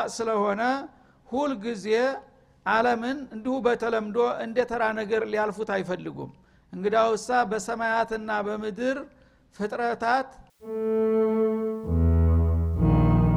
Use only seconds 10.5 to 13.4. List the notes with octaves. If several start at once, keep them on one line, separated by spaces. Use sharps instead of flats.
A3
E2
A#1 D#3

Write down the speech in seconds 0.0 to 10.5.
ስለሆነ ሁልጊዜ አለምን እንዲሁ በተለምዶ እንደ ተራ ነገር ሊያልፉት አይፈልጉም። እንግዳውሳ በሰማያትና በምድር ፍጥረታት